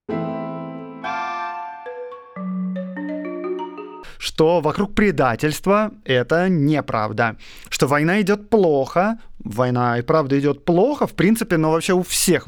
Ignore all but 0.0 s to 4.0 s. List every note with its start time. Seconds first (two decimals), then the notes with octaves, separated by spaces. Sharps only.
0.09 E3 A3 B3 C4 E4
1.04 F4 F#5 A5 D6 G6
1.86 B4
2.12 C#6
2.36 F#3
2.76 C#5
2.97 D4
3.09 D#5
3.25 F4
3.44 F#4
3.59 A#5
3.78 G#4